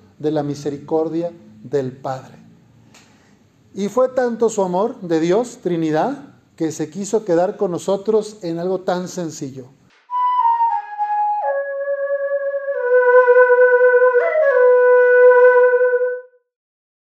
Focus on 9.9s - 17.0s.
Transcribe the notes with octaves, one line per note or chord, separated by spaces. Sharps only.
B5
A#5
G#5
G#5
C#5
B4
E5
D#5
C#5
B4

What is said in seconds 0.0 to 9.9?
de la misericordia del Padre. Y fue tanto su amor de Dios, Trinidad, que se quiso quedar con nosotros en algo tan sencillo